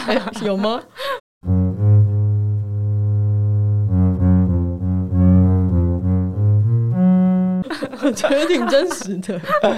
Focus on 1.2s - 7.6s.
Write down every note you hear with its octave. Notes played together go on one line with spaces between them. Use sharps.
F#2
G#2
G#2
G#2
F#2
F#2
F2
F#2
F#2
F2
F#2
G#2
A#2
F#3